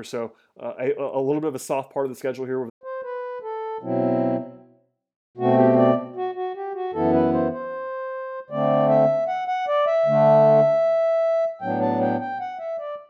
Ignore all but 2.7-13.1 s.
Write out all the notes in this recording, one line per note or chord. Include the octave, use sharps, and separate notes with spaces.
C5
B4
A4
B2 F#3 C4 E4
B2 A3 C4 F#4
G4
D5
F#4
F#4
G4
F#4
F#2 E3 B3 E4 A4
B4
C5
C5
D3 A3 C4 D5
E5
F#5
F#5
D5
E5
D3 A3 D4
A2 F#3 B3 D4 G5
A5
G5
G5
F#5
E5
D5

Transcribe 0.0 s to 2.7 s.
So uh, a, a, little bit of a soft part of the schedule here over